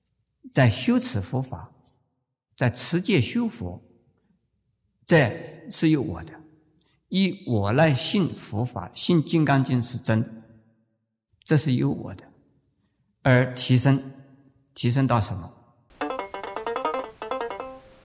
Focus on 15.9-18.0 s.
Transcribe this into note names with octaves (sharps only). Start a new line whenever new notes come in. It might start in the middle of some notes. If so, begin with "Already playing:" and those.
D3 D4
C4
G3
G3
A3
G3
A3
A#3
C4
D#3 D#4
C4
G3
A3
A3
C4
A#3
G3
C4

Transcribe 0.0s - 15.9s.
在修持佛法。在持戒修佛，这是有我的，以我来信佛法，信《金刚经》是真，这是有我的，而提升，提升到什么？